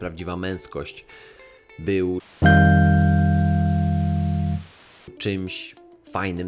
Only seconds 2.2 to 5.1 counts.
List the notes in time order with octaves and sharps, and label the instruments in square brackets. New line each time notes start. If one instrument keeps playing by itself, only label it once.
[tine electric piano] F2 D#3 G3 F5 G6